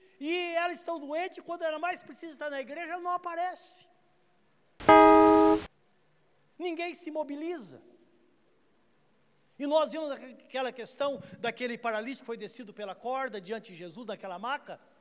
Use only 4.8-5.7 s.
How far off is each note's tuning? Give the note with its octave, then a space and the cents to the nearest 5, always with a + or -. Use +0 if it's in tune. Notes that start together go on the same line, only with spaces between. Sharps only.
D#4 +40 G#4 +0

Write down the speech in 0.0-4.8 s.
e elas estão doentes quando ela mais precisa estar na igreja, ela não aparece.